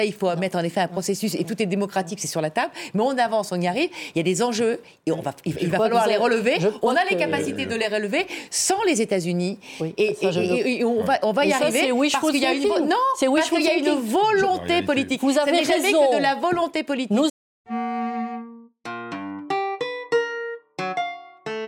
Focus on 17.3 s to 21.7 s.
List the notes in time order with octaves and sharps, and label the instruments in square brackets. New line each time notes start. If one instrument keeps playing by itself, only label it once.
[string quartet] A#3 [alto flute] F#5
[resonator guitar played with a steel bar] A#2
G2
G4
B4
A#4
F#3
F5
A3